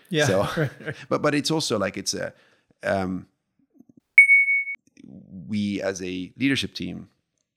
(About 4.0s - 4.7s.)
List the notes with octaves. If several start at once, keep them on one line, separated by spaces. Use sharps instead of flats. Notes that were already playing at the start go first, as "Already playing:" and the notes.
C#7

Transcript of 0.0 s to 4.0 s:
Yeah. So, but but it's also like it's a um,